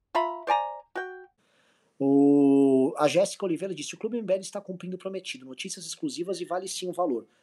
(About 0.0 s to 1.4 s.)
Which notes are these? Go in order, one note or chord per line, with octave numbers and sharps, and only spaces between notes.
F4 E5 A#5 B5
C5 D5 G#5 A#5
F#4 G5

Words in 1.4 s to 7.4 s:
O, a Jéssica Oliveira disse: o Clube MBL está cumprindo o prometido, notícias exclusivas e vale sim o valor,